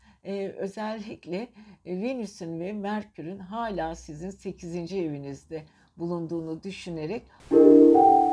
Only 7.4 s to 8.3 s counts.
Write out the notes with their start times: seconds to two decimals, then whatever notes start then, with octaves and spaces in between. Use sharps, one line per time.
7.51 D4 E4 G4 A4 A#4 D#5
7.94 F#5 G5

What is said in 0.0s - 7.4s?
e, özellikle Venüs'ün ve Merkür'ün hala sizin 8. evinizde bulunduğunu düşünerek